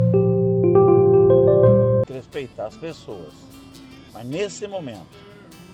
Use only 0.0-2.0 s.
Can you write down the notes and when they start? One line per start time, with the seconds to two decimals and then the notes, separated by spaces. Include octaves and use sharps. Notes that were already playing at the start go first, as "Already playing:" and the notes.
Already playing: A#2 F3 C5
0.14 G4
0.64 F4
0.75 G4
0.88 F4
1.13 G4
1.30 C5
1.48 D5
1.63 A#2 G3 C5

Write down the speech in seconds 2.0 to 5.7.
que respeitar as pessoas. Mas nesse momento